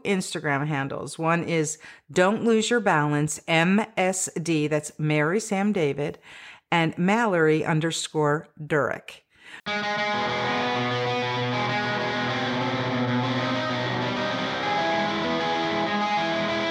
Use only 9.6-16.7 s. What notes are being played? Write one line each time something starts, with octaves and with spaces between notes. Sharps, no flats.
G#3
G#3
G#3
B2
G#3
B3
B2
B2
B3
B3
B2
B2
G#3
G#3
B2
G#3
B2
C4
B2
C4
B2
B2
B2
C4
D#4
D#4
B2
G3
G3
D#4
C4
G3
G#4
E4
G#3
E4
B3
G#4
E4
G#3
G#3
G#4
E4
G#3
E4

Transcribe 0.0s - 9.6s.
Instagram handles. One is Don't Lose Your Balance MSD. That's Mary Sam David and Mallory underscore Durick.